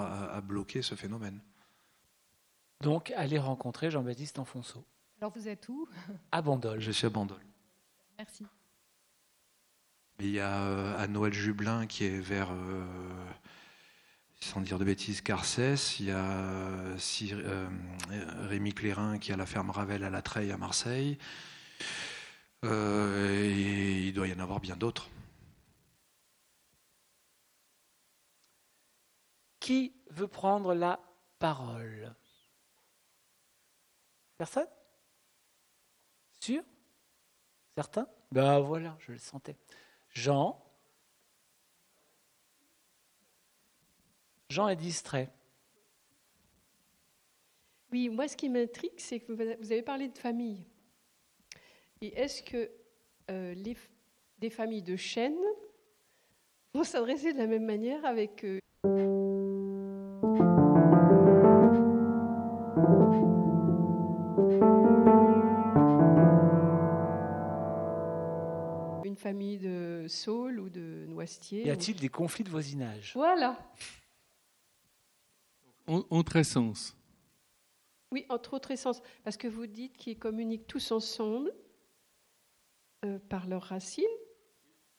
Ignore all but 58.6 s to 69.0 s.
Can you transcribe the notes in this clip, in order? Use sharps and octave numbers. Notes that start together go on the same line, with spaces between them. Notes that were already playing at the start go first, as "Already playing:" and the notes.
G3
A3
F3
D3
E3
F3
G3
G3
A3
A#3
E3
F3
G3
A3
F3
E3
F3
G3
A3
A#3
A3
D3
E3
E3
F3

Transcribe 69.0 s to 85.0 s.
une famille de saules ou de noisetiers Y a-t-il des conflits de voisinage? Voilà. En, entre essence. Oui, entre autres essences. Parce que vous dites qu'ils communiquent tous ensemble euh, par leurs racines.